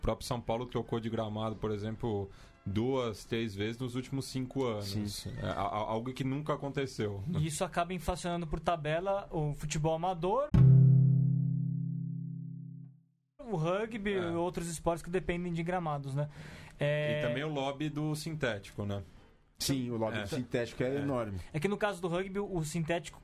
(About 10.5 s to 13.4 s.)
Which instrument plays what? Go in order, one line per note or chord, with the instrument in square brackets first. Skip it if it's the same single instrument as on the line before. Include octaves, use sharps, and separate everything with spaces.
[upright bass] C3 E3